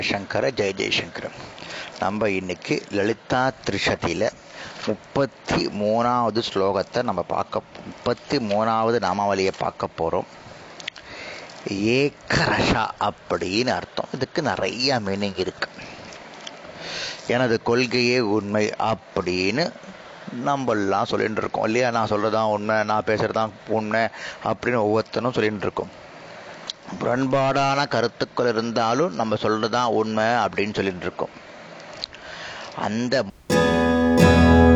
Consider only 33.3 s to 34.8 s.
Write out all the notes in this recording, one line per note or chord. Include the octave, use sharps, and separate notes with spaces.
E2 B2 B3 G#4 B4
E2 B2 B3 G#4 B4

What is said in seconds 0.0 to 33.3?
சங்கர ஜெய ஜெயசங்கரம். நம்ம இன்னைக்கு லலிதா திரிஷதியில் முப்பத்தி மூணாவது ஸ்லோகத்தை நம்ம பார்க்க முப்பத்தி மூணாவது நாமாவளியை பார்க்க போகிறோம் ஏக்கரஷா அப்படின்னு அர்த்தம். இதுக்கு நிறைய மீனிங் இருக்கு. எனது கொள்கையே உண்மை அப்படின்னு நம்மெல்லாம் சொல்லிட்டு இருக்கோம். இல்லையா? நான் சொல்கிறதான் உண்மை நான் பேசுகிறதான் உண்மை அப்படின்னு ஒவ்வொருத்தனும் சொல்லிட்டு இருக்கோம். முரண்பாடான கருத்துக்கள் இருந்தாலும் நம்ம சொல்கிறது தான் உண்மை அப்படின்னு சொல்லிட்டு இருக்கோம். அந்த